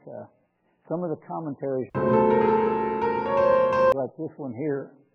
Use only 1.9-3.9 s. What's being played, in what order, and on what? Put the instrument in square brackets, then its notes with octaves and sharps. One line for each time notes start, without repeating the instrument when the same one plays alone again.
[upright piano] C#2 B2 F#3 A3 C5
A4
A#4
G#4
A4
A4
A#4
C#5
C5
C5